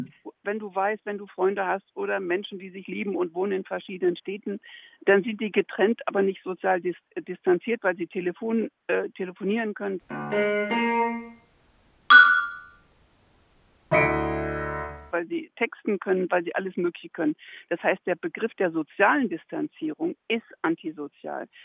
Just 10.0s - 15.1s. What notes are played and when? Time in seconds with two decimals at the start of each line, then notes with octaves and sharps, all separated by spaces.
10.10 D2
10.32 G#3
10.71 A#3
12.10 D6 F6 F#6
13.91 D2 E4 D#5 B6 C#7 D7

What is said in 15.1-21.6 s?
weil sie texten können, weil sie alles Mögliche können. Das heißt, der Begriff der sozialen Distanzierung ist antisozial.